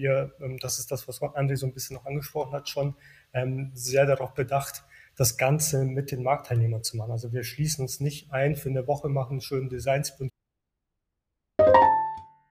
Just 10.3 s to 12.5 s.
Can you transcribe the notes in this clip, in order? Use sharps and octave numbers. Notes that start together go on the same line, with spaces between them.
D#5
C5
A#5
A5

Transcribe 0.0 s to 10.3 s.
wir, ähm, das ist das, was André so ein bisschen noch angesprochen hat, schon ähm, sehr darauf bedacht, das Ganze mit den Marktteilnehmern zu machen. Also wir schließen uns nicht ein für eine Woche, machen einen schönen Design-Sprint